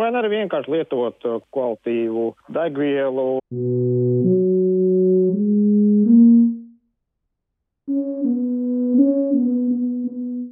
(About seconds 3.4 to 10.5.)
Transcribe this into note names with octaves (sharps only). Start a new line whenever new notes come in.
B2
F#3
G#3
A#3
C#4
B3
C#4
B3
B3
B3